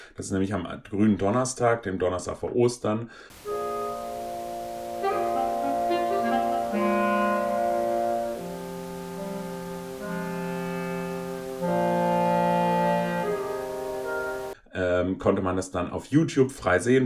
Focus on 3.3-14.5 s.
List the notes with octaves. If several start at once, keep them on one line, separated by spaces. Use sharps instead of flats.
A#2 F3 G#4
G4
A#2 F3 G#4
C4
C#4
F4
G4
A#3
C4
C4
A#2 F3 G#3
C3 F3
G3
C3 F3 G#3
A#2 F3
C3 D#3 G#4
G4
G#4
A#4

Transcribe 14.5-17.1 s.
ähm, konnte man das dann auf YouTube frei sehen.